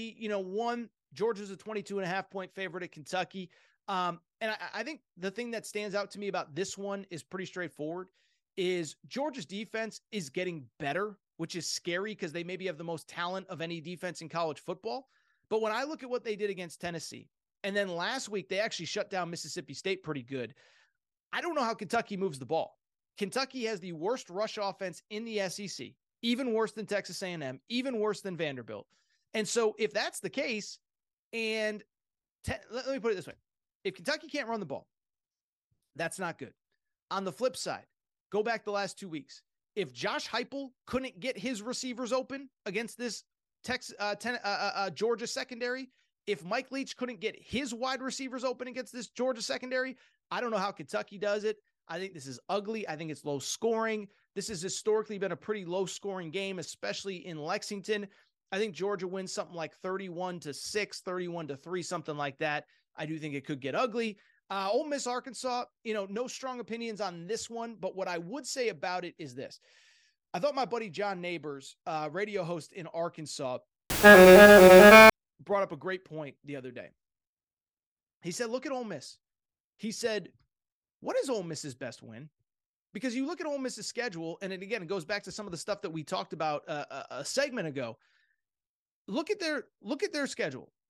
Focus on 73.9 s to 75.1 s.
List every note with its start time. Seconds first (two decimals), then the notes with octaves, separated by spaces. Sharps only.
74.05 G#3
74.15 F#3
74.26 F#3
74.37 G#3
74.48 G#3
74.59 F#3
74.69 F#3
74.80 G#3
74.91 A3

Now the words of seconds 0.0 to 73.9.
You know, one, Georgia's a 22 and a half point favorite at Kentucky. Um, and I, I think the thing that stands out to me about this one is pretty straightforward is Georgia's defense is getting better, which is scary because they maybe have the most talent of any defense in college football. But when I look at what they did against Tennessee, and then last week they actually shut down Mississippi State pretty good. I don't know how Kentucky moves the ball. Kentucky has the worst rush offense in the SEC, even worse than Texas A&M, even worse than Vanderbilt. And so if that's the case, and te- let, me put it this way if Kentucky can't run the ball, that's not good. On the flip side, go back the last two weeks. If Josh Heupel couldn't get his receivers open against this Texas, uh, ten, uh, uh, uh, Georgia secondary, if Mike Leach couldn't get his wide receivers open against this Georgia secondary, I don't know how Kentucky does it. I think this is ugly. I think it's low scoring. This has historically been a pretty low scoring game, especially in Lexington. I think Georgia wins something like 31 to 6, 31 to 3, something like that. I do think it could get ugly. Uh, Ole Miss, Arkansas, you know, no strong opinions on this one, but what I would say about it is this. I thought my buddy John Neighbors, uh, radio host in Arkansas,